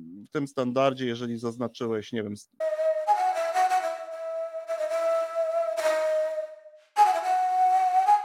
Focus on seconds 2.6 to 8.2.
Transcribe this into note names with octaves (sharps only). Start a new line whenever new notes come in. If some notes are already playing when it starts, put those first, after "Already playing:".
Already playing: D#5
G#5
F#5
E5
F#5
F#5
E5
E5
E5
D#5
E5
E5
D#5
G#5
F#5
E5
F#5
G#5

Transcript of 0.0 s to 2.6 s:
w tym standardzie, jeżeli zaznaczyłeś, nie wiem,